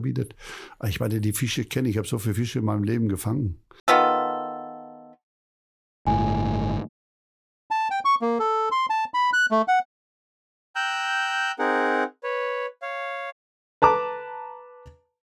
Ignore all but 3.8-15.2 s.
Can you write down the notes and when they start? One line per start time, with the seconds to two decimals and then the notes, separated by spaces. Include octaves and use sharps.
3.88 D#3 B3 F4 A4
6.07 G1 A2 G#5
7.71 A5
7.91 G5
8.05 C#6
8.22 A#3
8.39 A4
8.71 C6
8.90 A5
9.14 B5
9.33 F#6
9.51 A3
9.68 F#5
10.76 G5 A#5 E6 F#6 G6
11.59 C4 D#4 G#4 A#4 F#5
12.23 B4 C#5
12.82 C#5 F5
13.82 B4 A5 A#5 D6